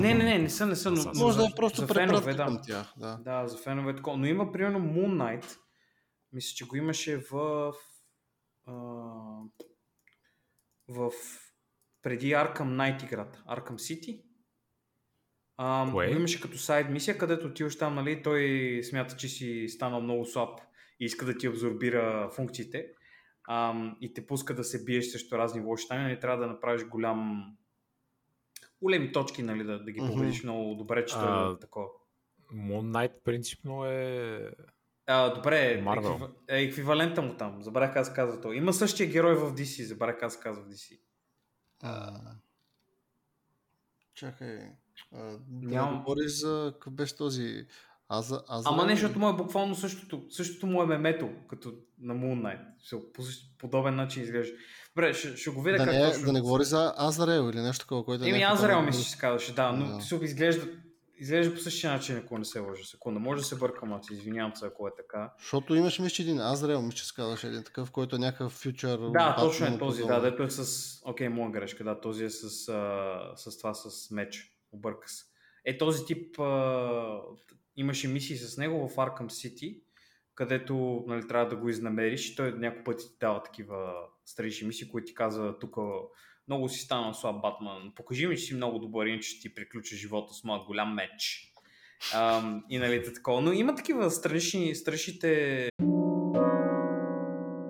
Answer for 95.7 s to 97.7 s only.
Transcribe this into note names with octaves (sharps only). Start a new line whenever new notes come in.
F3 F#3 D4 D#4
C4 C#4 B4 C#5 D#5